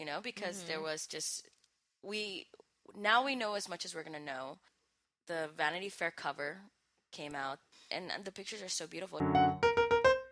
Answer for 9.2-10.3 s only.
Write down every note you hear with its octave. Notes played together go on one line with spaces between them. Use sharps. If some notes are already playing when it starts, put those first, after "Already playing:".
Already playing: F#2 D3 F#3
F#5
A#4
A#4
A#4
C5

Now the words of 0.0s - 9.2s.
You know, because there mm-hmm. was just we now we know as much as we're gonna know. The Vanity Fair cover came out, and, and the pictures are so beautiful.